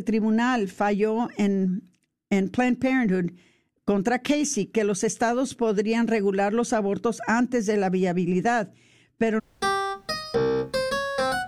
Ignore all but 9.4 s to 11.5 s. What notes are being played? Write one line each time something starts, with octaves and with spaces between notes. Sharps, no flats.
G4
D#5
C2
C5
C#5
C4
F#5